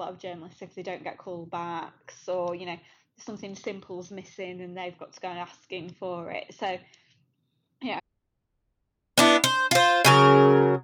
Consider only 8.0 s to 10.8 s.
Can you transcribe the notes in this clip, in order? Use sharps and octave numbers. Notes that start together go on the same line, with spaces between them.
B3 D4 E4
C5
F4 C5
C#3 F#3 A#4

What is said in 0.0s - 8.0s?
lot of journalists if they don't get callbacks or you know something simple's missing and they've got to go asking for it. So yeah,